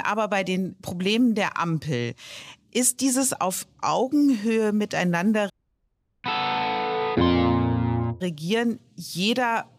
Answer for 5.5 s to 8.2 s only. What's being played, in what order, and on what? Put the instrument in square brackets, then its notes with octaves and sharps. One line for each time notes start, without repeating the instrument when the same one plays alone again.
[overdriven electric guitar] B3 A4
[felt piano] F2 [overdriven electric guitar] A#2 C6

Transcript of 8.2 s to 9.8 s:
regieren jeder